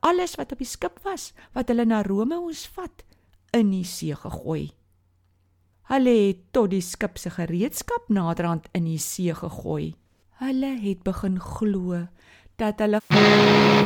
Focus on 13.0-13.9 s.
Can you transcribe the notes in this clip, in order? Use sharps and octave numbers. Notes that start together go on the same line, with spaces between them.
D2 G#3